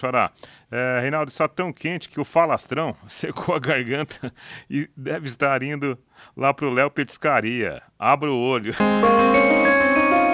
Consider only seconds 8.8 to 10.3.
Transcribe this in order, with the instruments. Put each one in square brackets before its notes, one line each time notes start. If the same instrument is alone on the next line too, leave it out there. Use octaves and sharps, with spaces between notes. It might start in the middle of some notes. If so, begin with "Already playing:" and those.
Already playing: [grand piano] G#3 C4
[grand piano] A#3 [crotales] C#6
[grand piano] C4
[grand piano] C#4 [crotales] C#7
[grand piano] D#4
[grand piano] C#4 [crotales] G#6
[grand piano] C4
[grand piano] D#4 [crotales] D#7
[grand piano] F4